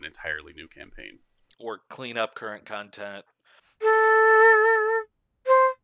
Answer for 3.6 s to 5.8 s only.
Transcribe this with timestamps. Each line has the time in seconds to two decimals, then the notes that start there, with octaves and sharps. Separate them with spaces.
3.82 A4
5.46 C5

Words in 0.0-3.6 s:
an entirely new campaign. Or clean up current content.